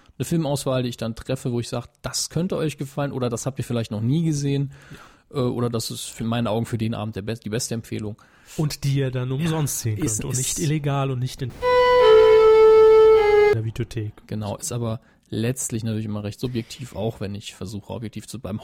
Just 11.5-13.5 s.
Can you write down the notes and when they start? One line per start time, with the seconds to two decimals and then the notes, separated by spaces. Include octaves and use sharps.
11.63 B4
12.02 A4
13.17 G#4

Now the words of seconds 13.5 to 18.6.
der Videothek. Genau, ist aber letztlich natürlich immer recht subjektiv, auch wenn ich versuche, objektiv zu bleiben.